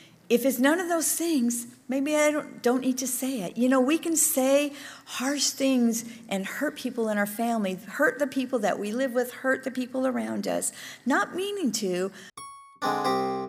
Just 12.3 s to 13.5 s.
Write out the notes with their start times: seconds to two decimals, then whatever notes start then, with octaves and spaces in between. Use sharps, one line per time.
12.38 C#6
12.82 D3 G#3 C4 D4
13.05 C2 C4 G4 C5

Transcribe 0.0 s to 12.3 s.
If it's none of those things, maybe I don't, don't need to say it. You know, we can say harsh things and hurt people in our family, hurt the people that we live with, hurt the people around us, not meaning to,